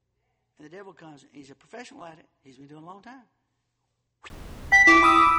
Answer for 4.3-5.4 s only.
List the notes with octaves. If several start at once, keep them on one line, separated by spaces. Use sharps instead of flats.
G5 B6
E4 D6
B5 D#6 E6